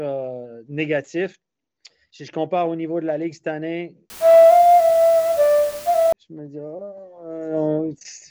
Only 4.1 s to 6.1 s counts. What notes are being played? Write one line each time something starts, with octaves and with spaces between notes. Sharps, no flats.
E5
F5
E5
D5
F5
E5